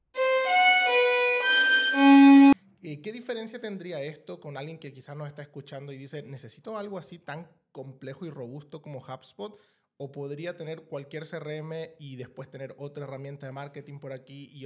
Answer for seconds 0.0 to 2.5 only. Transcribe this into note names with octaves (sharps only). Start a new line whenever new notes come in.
C5
F#5
B4
G6
C#4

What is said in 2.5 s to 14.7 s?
eh, ¿qué diferencia tendría esto con alguien que quizás nos está escuchando y dice, necesito algo así tan complejo y robusto como HubSpot? ¿O podría tener cualquier CRM y después tener otra herramienta de marketing por aquí y